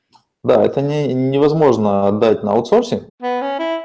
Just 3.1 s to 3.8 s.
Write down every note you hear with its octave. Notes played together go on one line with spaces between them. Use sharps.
B3
C#4
E4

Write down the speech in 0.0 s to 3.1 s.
Да, это не, невозможно отдать на аутсорсинг.